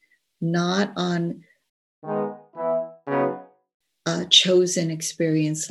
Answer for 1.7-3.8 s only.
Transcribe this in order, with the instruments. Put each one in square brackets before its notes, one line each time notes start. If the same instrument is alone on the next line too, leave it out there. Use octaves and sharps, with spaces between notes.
[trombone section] D#3 G#3 B3 D#4
E3 B3 E4
C#3 F#3 B3 D#4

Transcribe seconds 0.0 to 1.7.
not on